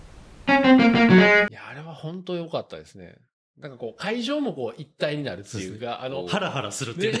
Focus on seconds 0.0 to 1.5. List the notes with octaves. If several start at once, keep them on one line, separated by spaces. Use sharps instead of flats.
C#4
C4
A#3
A#3
F#3
G#3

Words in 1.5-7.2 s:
いや、あれは本当良かったですね。なんかこう、会場もこう、一体になるっていうか、あの、ハラハラするっていう。